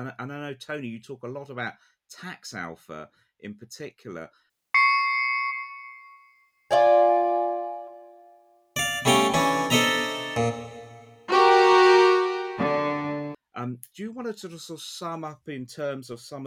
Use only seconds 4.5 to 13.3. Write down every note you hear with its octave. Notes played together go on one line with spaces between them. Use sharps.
C#6 C7 C#7
F4 D5 G#5
D5 F5
G3 A3 C#4 F5 G5
E3 C#4 D4
D4 A4 C5 D#5 E5 A#5
A#2
F#4 G4 A#4
D3